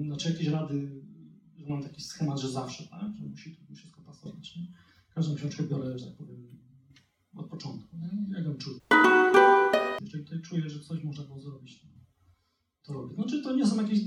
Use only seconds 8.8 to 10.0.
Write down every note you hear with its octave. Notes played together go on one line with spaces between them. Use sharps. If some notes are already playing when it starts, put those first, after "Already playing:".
D#4 B4
F#4
G4 B4
D#5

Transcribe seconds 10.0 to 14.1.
Jeżeli tutaj czuję, że coś można było zrobić, to robię. Znaczy to nie są jakieś,